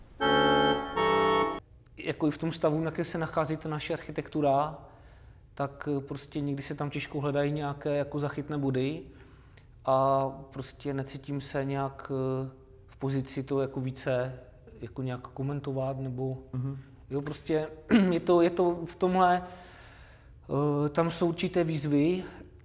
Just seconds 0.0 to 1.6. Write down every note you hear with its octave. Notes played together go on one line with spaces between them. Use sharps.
D2 C#4 A4 G6
G2 E3 A4 A#5 C#6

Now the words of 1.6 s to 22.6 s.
jako i v tom stavu, jaké se nachází ta naše architektura, tak prostě někdy se tam těžko hledají nějaké jako zachytné body a prostě necítím se nějak eh, v pozici to jako více jako nějak komentovat nebo mm-hmm. jo, prostě je to, je to v tomhle, uh, tam jsou určité výzvy,